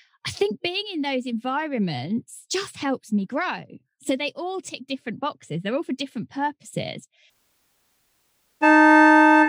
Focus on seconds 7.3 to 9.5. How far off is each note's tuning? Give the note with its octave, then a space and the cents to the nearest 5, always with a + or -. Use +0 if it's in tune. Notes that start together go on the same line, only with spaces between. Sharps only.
D#4 -10 A5 +0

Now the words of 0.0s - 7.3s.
I think being in those environments just helps me grow. So they all tick different boxes. They're all for different purposes.